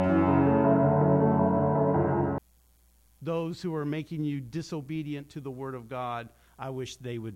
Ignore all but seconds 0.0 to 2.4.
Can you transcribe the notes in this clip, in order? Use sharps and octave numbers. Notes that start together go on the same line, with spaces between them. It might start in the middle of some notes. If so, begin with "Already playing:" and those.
Already playing: F#2
E3
C#3
A3
F#1
D3
F#2
A3
F#1
D3
F#2
C#2
C#2